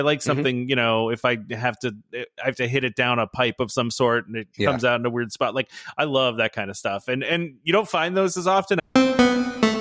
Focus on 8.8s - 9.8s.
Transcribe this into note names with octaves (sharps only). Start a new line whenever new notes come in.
C4
B3
A3